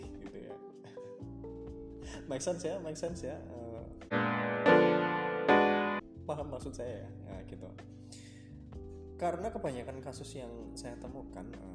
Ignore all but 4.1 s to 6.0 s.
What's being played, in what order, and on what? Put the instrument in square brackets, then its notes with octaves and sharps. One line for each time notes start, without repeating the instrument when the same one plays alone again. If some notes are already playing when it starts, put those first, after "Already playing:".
Already playing: [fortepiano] A#2 G#3 B3 D4
D3 F3 B3 D4
G#3 D4 F#4 B4